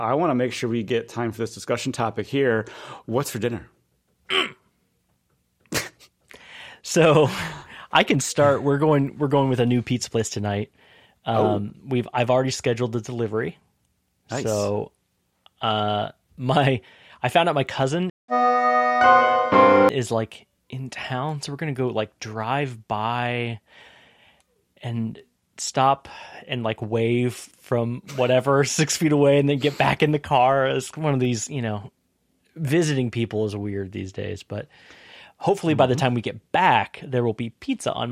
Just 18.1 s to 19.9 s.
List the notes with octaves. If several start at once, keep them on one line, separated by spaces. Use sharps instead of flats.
B3 D#5
C5 F#5
G2 C4 A#4 C5